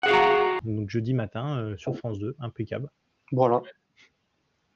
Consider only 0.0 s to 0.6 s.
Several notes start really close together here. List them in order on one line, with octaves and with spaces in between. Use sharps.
F#5 G#4 F5 F#4 A#5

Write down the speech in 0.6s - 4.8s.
Donc jeudi matin euh, sur France 2, impeccable. Voilà.